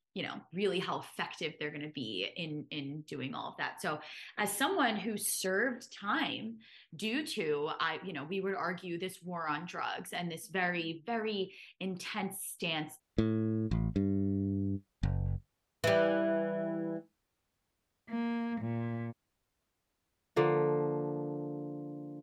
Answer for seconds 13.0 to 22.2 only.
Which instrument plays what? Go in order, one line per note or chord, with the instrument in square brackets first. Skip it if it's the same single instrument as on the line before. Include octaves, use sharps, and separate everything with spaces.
[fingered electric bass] A2
A1
G2
F#1
[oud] E3 G3
[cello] A#3
A#2
[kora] D3 F3 A#3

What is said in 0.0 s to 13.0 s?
you know really how effective they're going to be in in doing all of that so as someone who served time due to i you know we would argue this war on drugs and this very very intense stance